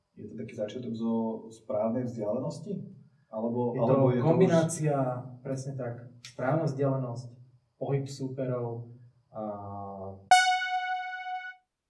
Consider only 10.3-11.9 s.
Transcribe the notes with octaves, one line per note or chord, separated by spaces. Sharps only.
F#5